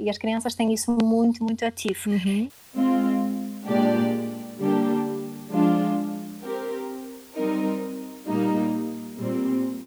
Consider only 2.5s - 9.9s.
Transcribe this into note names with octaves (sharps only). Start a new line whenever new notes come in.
G#3 C4 F4
A#2 G#3 D4 G4 D5
D3 G3 A#3 D4 G4
F3 G#3 D4 F4
C4 G4 A#4
G3 C4 D#4 A#4
A#2 G3 A#3 D#4
A#2 G3 C4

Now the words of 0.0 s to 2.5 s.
E as crianças têm isso muito, muito ativo. Uhum.